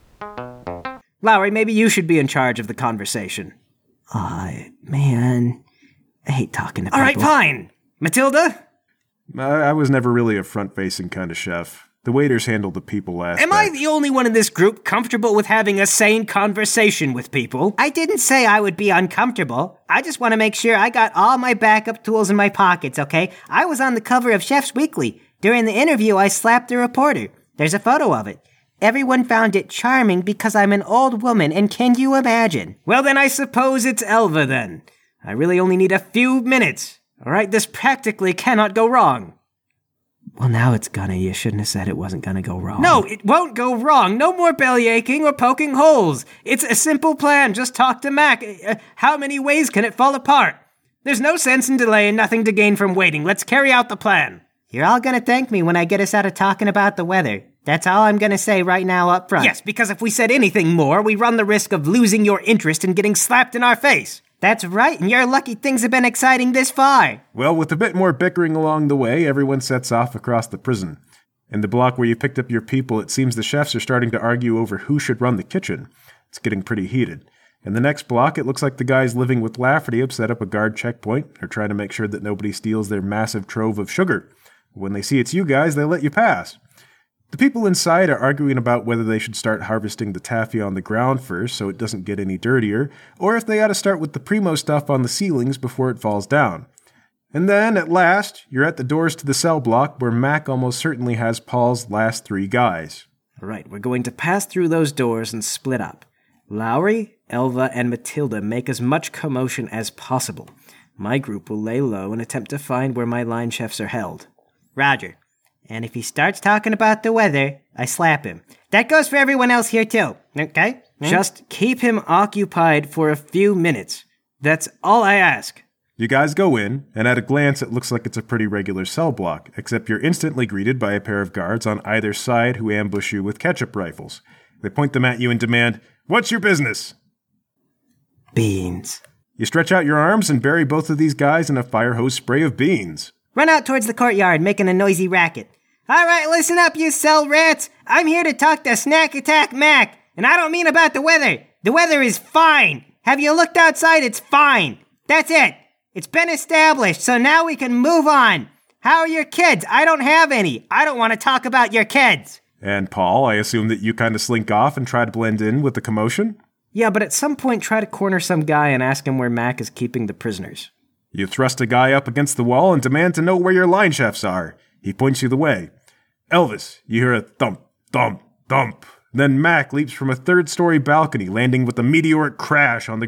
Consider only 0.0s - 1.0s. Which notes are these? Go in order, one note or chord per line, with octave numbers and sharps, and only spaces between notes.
G#3
B2
F2
C4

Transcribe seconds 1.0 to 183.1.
Lowry, maybe you should be in charge of the conversation. Aw, man. I hate talking to All right, people. fine. Matilda, I, I was never really a front facing kind of chef. The waiters handle the people aspect. am I the only one in this group comfortable with having a sane conversation with people? I didn't say I would be uncomfortable. I just want to make sure I got all my backup tools in my pockets, okay? I was on the cover of Chef's Weekly. During the interview, I slapped the reporter. There's a photo of it. Everyone found it charming because I'm an old woman, and can you imagine? Well, then I suppose it's Elva then. I really only need a few minutes. All right, this practically cannot go wrong. Well, now it's gonna. You shouldn't have said it wasn't gonna go wrong. No, it won't go wrong. No more belly aching or poking holes. It's a simple plan. Just talk to Mac. Uh, how many ways can it fall apart? There's no sense in delay and nothing to gain from waiting. Let's carry out the plan. You're all gonna thank me when I get us out of talking about the weather. That's all I'm gonna say right now up front. Yes, because if we said anything more, we run the risk of losing your interest and getting slapped in our face. That's right, and you're lucky things have been exciting this far. Well, with a bit more bickering along the way, everyone sets off across the prison. In the block where you picked up your people, it seems the chefs are starting to argue over who should run the kitchen. It's getting pretty heated. In the next block, it looks like the guys living with Lafferty have set up a guard checkpoint. They're trying to make sure that nobody steals their massive trove of sugar. When they see it's you guys, they let you pass. The people inside are arguing about whether they should start harvesting the taffy on the ground first so it doesn't get any dirtier, or if they ought to start with the primo stuff on the ceilings before it falls down. And then, at last, you're at the doors to the cell block where Mac almost certainly has Paul's last three guys. All right, we're going to pass through those doors and split up. Lowry, Elva, and Matilda make as much commotion as possible. My group will lay low and attempt to find where my line chefs are held. Roger. And if he starts talking about the weather, I slap him. That goes for everyone else here too. Okay? Hmm? Just keep him occupied for a few minutes. That's all I ask. You guys go in, and at a glance, it looks like it's a pretty regular cell block, except you're instantly greeted by a pair of guards on either side who ambush you with ketchup rifles. They point them at you and demand, What's your business? Beans. You stretch out your arms and bury both of these guys in a fire hose spray of beans. Run out towards the courtyard, making a noisy racket. All right, listen up, you cell rats. I'm here to talk to Snack Attack Mac, and I don't mean about the weather. The weather is fine. Have you looked outside? It's fine. That's it. It's been established, so now we can move on. How are your kids? I don't have any. I don't want to talk about your kids. And Paul, I assume that you kind of slink off and try to blend in with the commotion? Yeah, but at some point try to corner some guy and ask him where Mac is keeping the prisoners. You thrust a guy up against the wall and demand to know where your line chefs are. He points you the way. Elvis, you hear a thump, thump, thump. Then Mac leaps from a third story balcony, landing with a meteoric crash on the